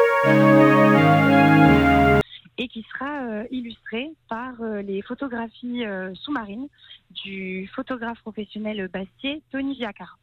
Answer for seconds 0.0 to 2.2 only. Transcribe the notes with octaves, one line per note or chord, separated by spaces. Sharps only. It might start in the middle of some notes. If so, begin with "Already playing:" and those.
Already playing: A#4 C#5
C#3 G#3 D#4 C#5
D#5
G#2 D#3 C#4 F5
G#5
D#2 C#3 G#3 F5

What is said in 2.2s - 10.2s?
et qui sera illustrée par les photographies sous-marines du photographe professionnel Bastier, Tony Giacar.